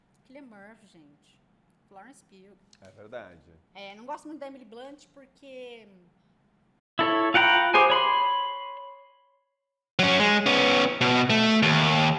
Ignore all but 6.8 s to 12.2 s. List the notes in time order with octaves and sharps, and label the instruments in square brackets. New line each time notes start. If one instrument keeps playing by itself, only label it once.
[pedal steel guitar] E4 A4 C#5
F4 F#5 G5 A#5 B5
G4 G#4 C5 G#5
C#5 B5 C6
[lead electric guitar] F#3 C#4
G#3
B3 C#4
B2
A3
D#2